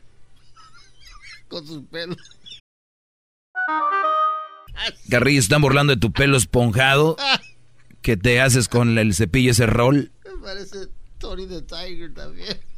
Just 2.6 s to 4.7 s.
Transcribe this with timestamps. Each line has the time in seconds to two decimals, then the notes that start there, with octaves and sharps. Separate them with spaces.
3.56 F#5
3.68 D#4
3.80 D5
3.92 G4
4.03 D#5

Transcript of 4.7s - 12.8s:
Carrillo, están burlando de tu pelo esponjado que te haces con el cepillo ese rol. Me parece Tony the Tiger también.